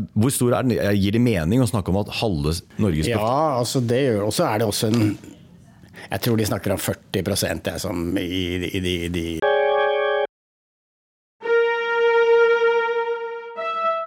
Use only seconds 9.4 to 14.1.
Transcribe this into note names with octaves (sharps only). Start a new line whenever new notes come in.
G#4 C#5 D5 G5 G#5
A#4
E5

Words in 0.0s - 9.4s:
hvor stor er den? Gir det mening å snakke om at halve Norges Ja, altså det gjør Og så er det også en jeg tror de snakker om 40 jeg, som, i, i de, de,